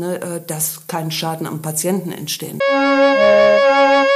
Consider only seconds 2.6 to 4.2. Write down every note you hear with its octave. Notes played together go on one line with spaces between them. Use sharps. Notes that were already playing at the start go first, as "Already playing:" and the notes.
Already playing: C#5
C#4
G#3
C#4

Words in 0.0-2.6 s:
ne, äh, dass kein Schaden am Patienten entstehen